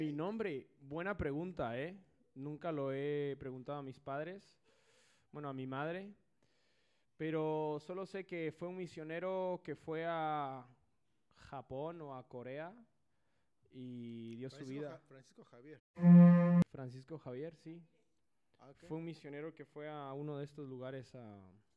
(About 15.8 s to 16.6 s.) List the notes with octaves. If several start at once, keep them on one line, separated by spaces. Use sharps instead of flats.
F3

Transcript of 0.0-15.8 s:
Mi nombre, buena pregunta, ¿eh? Nunca lo he preguntado a mis padres, bueno, a mi madre, pero solo sé que fue un misionero que fue a Japón o a Corea y dio su Francisco, vida. Ja- Francisco Javier.